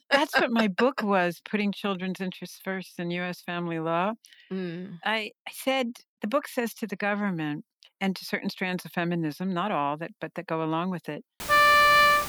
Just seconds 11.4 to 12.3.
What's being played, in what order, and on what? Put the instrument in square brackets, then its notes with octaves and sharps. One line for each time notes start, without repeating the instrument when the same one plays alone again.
[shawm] D5